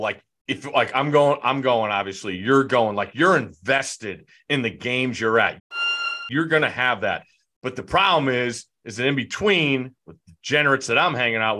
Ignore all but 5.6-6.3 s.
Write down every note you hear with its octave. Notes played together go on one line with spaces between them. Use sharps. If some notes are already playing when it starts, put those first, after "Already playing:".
F6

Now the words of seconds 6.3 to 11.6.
You're going to have that. But the problem is, is that in between with the degenerates that I'm hanging out